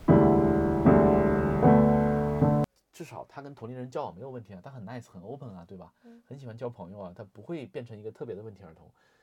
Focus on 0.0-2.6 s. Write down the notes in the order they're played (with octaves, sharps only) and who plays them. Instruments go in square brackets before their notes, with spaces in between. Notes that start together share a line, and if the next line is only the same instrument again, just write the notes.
[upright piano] E1 D2 D3 G3 E4
E1 D2 D3 G3
D2 D3 A3 B3
D3 A3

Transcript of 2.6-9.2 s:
至少他跟同龄人交往没有问题啊，他很 nice 很 open 啊，对吧？嗯很喜欢交朋友啊，他不会变成一个特别的问题儿童。